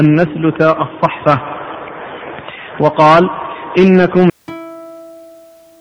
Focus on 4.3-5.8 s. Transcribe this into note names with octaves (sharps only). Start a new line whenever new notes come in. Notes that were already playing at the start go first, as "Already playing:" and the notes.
E4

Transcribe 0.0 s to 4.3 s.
أن نسلت الصحفة. وقال إنكم